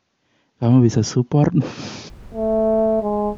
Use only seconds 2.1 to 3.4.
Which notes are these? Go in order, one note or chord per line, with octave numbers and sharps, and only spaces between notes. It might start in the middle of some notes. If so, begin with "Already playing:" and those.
A3
G#3